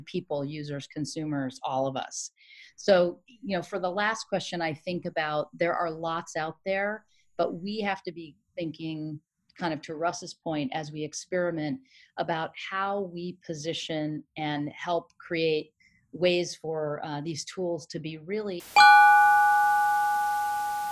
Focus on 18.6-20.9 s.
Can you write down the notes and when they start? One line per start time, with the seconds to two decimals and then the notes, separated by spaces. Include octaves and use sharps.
18.76 G#5 D6 F#6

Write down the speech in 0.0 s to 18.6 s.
people, users, consumers, all of us. So, you know, for the last question, I think about there are lots out there, but we have to be thinking kind of to Russ's point as we experiment about how we position and help create ways for uh, these tools to be really